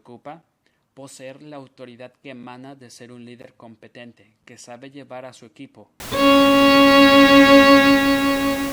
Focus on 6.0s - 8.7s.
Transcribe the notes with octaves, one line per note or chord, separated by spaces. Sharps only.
C#4 C#5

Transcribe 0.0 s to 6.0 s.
ocupa, poseer la autoridad que emana de ser un líder competente, que sabe llevar a su equipo